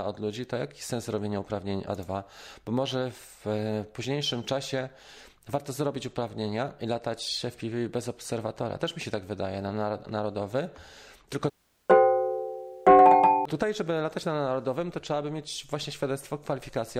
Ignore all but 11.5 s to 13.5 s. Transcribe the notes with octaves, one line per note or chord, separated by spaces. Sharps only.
F#4 A4 C5 G5
D4 G4 C5 F#5
F#5
A5
G5
A5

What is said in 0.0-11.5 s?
od ludzi, to jaki sens robienia uprawnień A2? Bo może w e, późniejszym czasie warto zrobić uprawnienia i latać FPV bez obserwatora. Też mi się tak wydaje na narodowy. Tylko